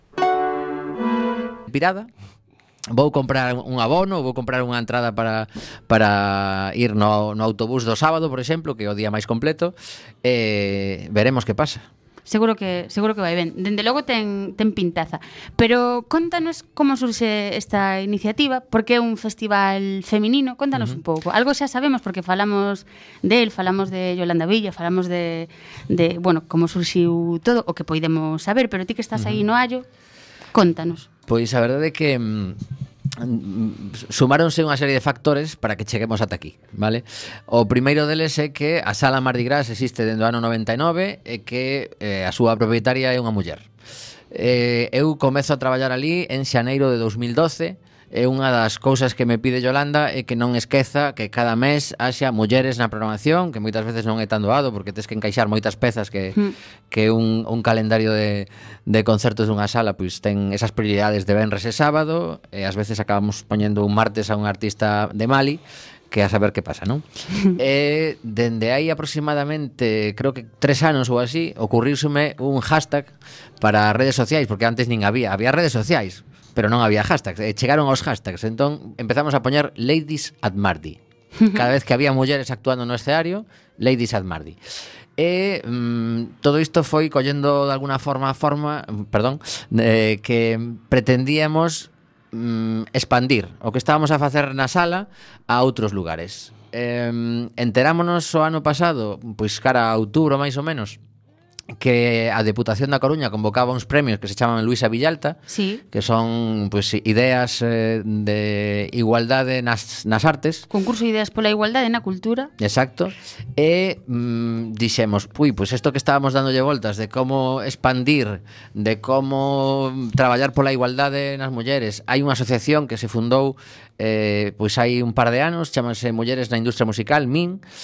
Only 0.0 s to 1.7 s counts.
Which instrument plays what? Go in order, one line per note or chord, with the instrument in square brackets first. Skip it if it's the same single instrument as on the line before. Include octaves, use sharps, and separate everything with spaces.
[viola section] D3 [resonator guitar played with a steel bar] F#4 F#5
[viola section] A3 A#3 B4